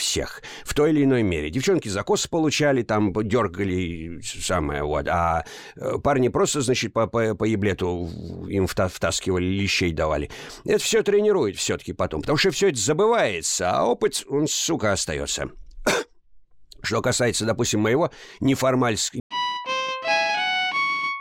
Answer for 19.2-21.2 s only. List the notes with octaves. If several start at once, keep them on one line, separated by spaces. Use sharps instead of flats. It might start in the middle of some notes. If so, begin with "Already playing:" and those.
B5
C5
E5 G#5
F#5
C#6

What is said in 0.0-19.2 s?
всех, в той или иной мере. Девчонки закосы получали, там, дергали, самое, вот. А э, парни просто, значит, по, по, по еблету им втаскивали, лещей давали. Это все тренирует все-таки потом, потому что все это забывается, а опыт, он, сука, остается. Что касается, допустим, моего неформальской,